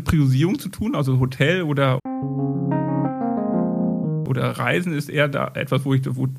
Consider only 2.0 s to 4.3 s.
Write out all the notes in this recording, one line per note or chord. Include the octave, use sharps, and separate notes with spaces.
C4
C#3
C#3
F3
D#4
C#4
C4
A#3
G#3
F3
D#3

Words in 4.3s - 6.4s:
oder Reisen ist eher da etwas, wo ich, wo,